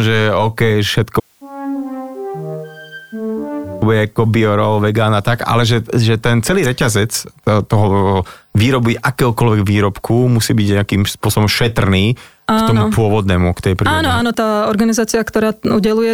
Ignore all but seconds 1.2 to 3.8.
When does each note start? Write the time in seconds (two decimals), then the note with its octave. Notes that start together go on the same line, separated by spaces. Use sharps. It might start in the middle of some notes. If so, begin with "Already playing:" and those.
1.41 C#4
1.75 C4
2.14 G4
2.34 D#3
2.63 G6
3.12 A3
3.36 D4
3.63 F#2